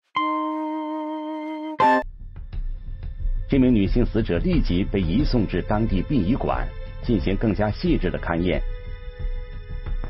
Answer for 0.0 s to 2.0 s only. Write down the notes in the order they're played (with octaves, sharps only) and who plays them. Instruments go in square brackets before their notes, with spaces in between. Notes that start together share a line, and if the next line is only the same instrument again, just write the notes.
[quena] D#4 [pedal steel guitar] C6
[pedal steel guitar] C4 G4 C5 [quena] D#5 [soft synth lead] A5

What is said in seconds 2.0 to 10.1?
这名女性死者立即被移送至当地殡仪馆进行更加细致的勘验。